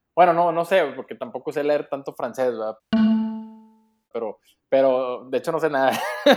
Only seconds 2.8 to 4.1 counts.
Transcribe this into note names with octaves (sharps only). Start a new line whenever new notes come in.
A3